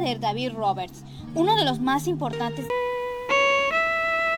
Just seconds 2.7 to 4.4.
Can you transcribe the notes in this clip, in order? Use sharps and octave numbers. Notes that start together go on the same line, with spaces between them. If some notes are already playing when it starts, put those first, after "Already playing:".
Already playing: B4
C#5
E5